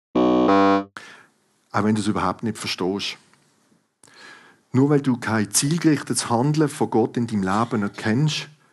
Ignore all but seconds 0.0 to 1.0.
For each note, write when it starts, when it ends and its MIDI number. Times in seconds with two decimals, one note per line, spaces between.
0.15 0.43 35
0.48 0.76 43